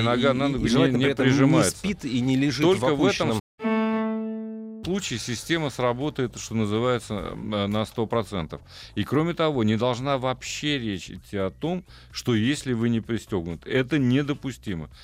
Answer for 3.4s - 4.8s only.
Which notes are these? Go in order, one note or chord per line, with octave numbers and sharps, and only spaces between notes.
A3